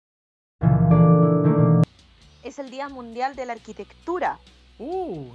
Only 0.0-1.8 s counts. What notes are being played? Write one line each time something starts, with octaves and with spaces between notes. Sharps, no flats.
C#2 A#2 C#3 E3 F3
A#3 D4 G#4 A4 D5
E4
D#3 E3 A3 A#3 D5
B2 A#3